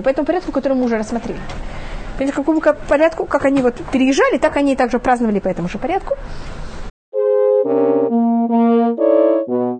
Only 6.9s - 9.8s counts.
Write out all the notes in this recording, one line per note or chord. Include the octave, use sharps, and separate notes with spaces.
G#4 C5
C3 C#4 D4 A#4
A#3
A#3
D#4 E4 A4 C#5 D5
B2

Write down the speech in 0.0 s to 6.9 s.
По этому порядку, который мы уже рассмотрели. Понимаете, какому ка- порядку, как они вот переезжали, так они и также праздновали по этому же порядку.